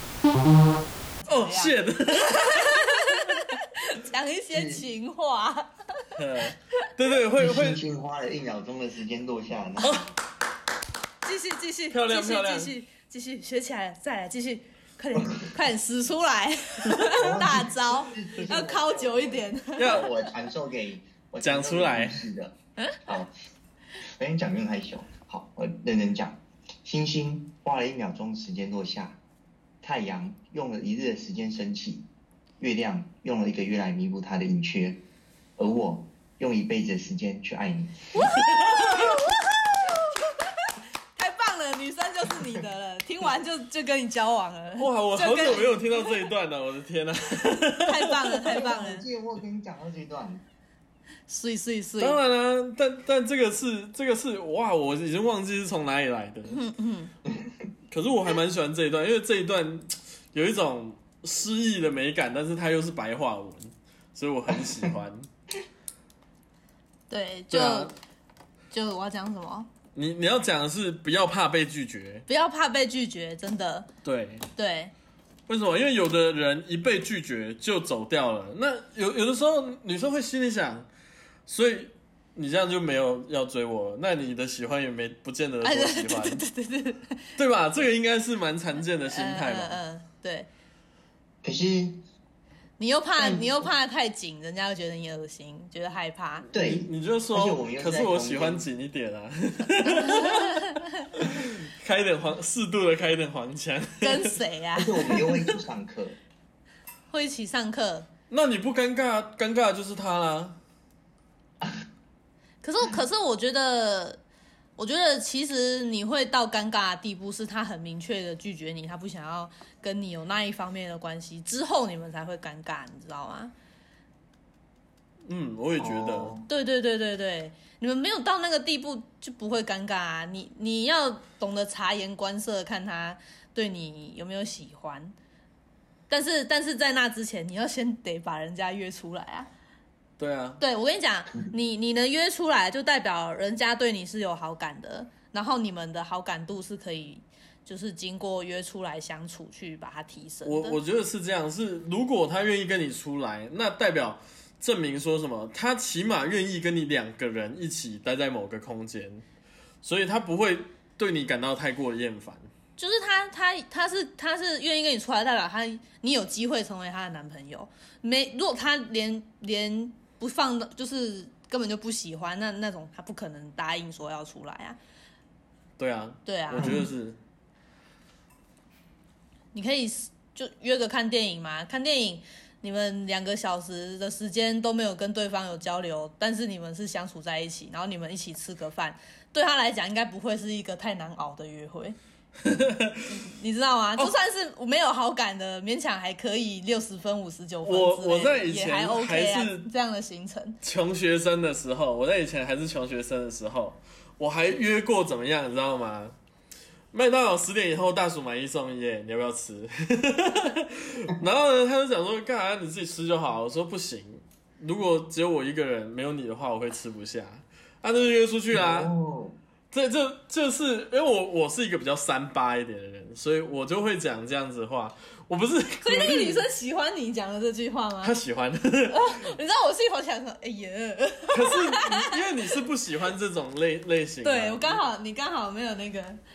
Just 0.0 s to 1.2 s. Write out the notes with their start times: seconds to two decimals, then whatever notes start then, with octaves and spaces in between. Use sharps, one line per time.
0.24 D4
0.34 C3
0.45 D#3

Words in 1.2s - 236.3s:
怎哦么样？谢的，讲一些情话。对对，会会星星花了一秒钟的时间落下，然哦后继续继续，漂亮继续漂亮继续继续学起来，再来继续，快点快点使出来，大招要靠久一点。要我传授给我讲出来是的，好，我跟你讲，用害羞。好，我认真讲。星星花了一秒钟时间落下，太阳用了一日的时间升起，月亮用了一个月来弥补它的盈缺，而我用一辈子的时间去爱你。太棒了，女生就是你的了，听完就就跟你交往了。哇，我好久没有听到这一段了，我的天呐！太棒了，太棒了我，记得我有跟你讲到这一段，碎碎碎。当然啦、但但这个是这个是哇，我已经忘记是从哪里来的。可是我还蛮喜欢这一段，因为这一段有一种诗意的美感，但是它又是白话文，所以我很喜欢。对，就就我要讲什么？你你要讲的是不要怕被拒绝，不要怕被拒绝，真的。对，对，为什么？因为有的人一被拒绝就走掉了，那有有的时候女生会心里想，所以你这样就没有要追我了，那你的喜欢也没不见得哎，多喜欢，对对对对对，对吧？这个应该是蛮常见的心态吧。嗯嗯嗯，对。可是你又怕，你又怕太紧，人家会觉得你恶心，觉得害怕。对你你就说可是我喜欢天紧一点啊，开一点黄，适度的开一点黄腔。跟谁呀、而且我们又会去上课，会一起上课？那你不尴尬，尴尬的就是他啦。可是， 可是我觉得，我觉得其实你会到尴尬的地步，是他很明确的拒绝你，他不想要跟你有那一方面的关系，之后你们才会尴尬，你知道吗？嗯，我也觉得。哦对对对对对，你们没有到那个地步就不会尴尬啊！你你要懂得察言观色，看他对你有没有喜欢。但是但是在那之前，你要先得把人家约出来啊！对啊，对我跟你讲，你你能约出来，就代表人家对你是有好感的，然后你们的好感度是可以，就是经过约出来相处去把它提升。我我觉得是这样，是如果他愿意跟你出来，那代表证明说什么？他起码愿意跟你两个人一起待在某个空间，所以他不会对你感到太过厌烦。就是他他他是他是愿意跟你出来，代表他你有机会成为他的男朋友。没，如果他连连不放的，就是根本就不喜欢，那那种他不可能答应说要出来啊。对啊，对啊我觉得是。你可以就约个看电影嘛，看电影。你们两个小时的时间都没有跟对方有交流，但是你们是相处在一起，然后你们一起吃个饭，对他来讲应该不会是一个太难熬的约会。你知道吗？就算是没有好感的，勉强还可以六十分、五十九分我之类的我在以前也还 OK 啊这样的行程。穷学生的时候，我在以前还是穷学生的时候，我还约过怎么样，你知道吗？麦当劳十点以后大薯买一送一，你要不要吃？然后呢，他就讲说，干啥你自己吃就好。我说不行，如果只有我一个人，没有你的话，我会吃不下。啊，那就约出去啦。哦，这这这是因为我我是一个比较三八一点的人，所以我就会讲这样子的话。我不是， 所以那个女生喜欢你讲的这句话吗？她？喜欢， 你知道我心里头想说，哎呀，可是因为你是不喜欢这种类类型的，对我刚好你刚好没有那个，